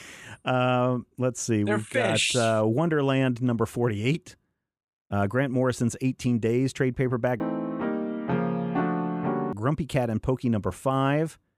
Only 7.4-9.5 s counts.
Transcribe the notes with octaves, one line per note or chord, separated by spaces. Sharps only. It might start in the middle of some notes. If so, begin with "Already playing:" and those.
Already playing: E3 A3 C4 D#4
G3 A#3 D#4
C#3 F3 A#3
F3 A3 D4 F#4
D3 G3 A#3 C#4 F#4